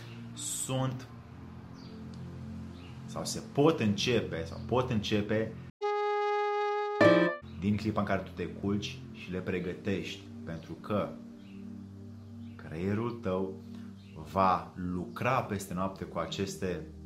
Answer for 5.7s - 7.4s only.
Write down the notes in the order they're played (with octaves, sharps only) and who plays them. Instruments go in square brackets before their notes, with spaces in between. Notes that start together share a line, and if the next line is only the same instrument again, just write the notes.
[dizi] G#4
[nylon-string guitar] F3 D#4 E4 [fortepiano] D5